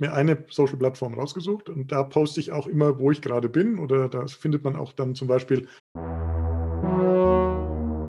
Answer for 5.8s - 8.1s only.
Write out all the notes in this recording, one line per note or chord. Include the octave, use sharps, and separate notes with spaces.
E2
E3 F#3
D#2